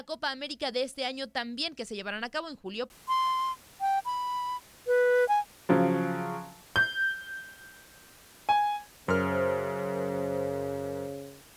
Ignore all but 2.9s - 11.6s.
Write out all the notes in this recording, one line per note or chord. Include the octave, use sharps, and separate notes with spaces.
C6
G5
B5
B4
G#5
C#3 F3 F#3
G6
G#5
F#2 C#3 A#4 C5 F6